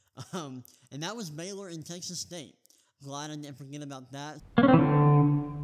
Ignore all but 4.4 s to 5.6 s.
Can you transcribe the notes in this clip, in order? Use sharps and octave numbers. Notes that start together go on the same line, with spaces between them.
A#3
C#4
C4
E3
D3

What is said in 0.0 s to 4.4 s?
um, and that was Baylor and Texas State. Glad I didn't forget about that.